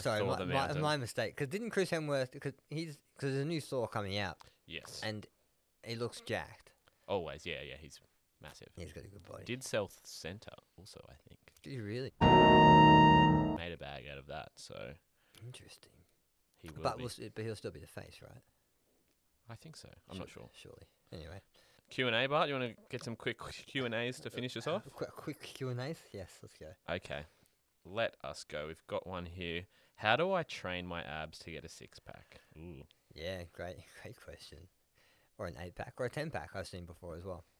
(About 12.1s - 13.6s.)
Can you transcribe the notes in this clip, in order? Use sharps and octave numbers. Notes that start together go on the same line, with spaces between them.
D#1 B1 E2 D#3 F#3 A3 A#5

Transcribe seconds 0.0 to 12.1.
Sorry, Thor my, the my, Mountain. my mistake. Because didn't Chris Hemsworth? Because he's because there's a new Thor coming out, yes. and he looks jacked. Always. Yeah, yeah. He's massive. He's got a good body. Did South Center also? I think Did he really?